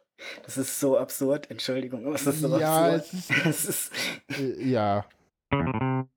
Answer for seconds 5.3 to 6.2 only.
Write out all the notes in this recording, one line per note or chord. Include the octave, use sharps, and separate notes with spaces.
C#3
E2
C3
A2
C3